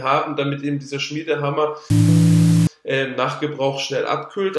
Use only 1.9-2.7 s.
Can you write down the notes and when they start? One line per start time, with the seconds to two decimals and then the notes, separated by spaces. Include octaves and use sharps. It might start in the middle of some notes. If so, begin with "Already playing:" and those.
Already playing: A2 E3 D4
2.08 E3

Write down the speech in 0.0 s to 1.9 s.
haben, damit eben dieser Schmiedehammer